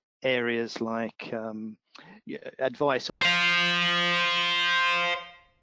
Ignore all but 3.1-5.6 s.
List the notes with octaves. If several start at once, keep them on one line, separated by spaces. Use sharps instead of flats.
C5 F5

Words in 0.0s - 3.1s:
areas like um, advice